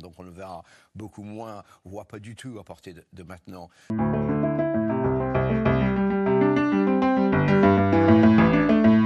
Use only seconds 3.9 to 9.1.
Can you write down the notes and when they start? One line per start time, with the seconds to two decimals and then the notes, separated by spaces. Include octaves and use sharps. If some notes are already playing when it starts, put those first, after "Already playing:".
Already playing: A2
3.98 D2
4.13 A3
4.29 D3
4.43 E4
4.59 E4
4.74 A2
4.89 C3
5.04 C2
5.20 C4
5.35 C2
5.50 A3
5.65 C2
5.81 G3
5.96 G3
6.10 G3
6.26 C3
6.41 D4
6.56 D4
6.72 G3
6.87 C4
7.02 C4
7.17 G3
7.32 G1
7.48 G3
7.63 G2
7.77 G2
7.93 E3
8.08 A2
8.23 A2
8.38 A1
8.53 D4
8.69 A3
8.84 A2